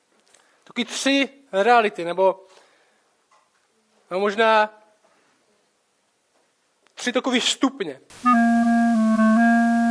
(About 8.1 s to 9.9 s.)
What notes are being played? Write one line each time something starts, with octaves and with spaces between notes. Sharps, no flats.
B3
A#3
A#3
A3
A3
A#3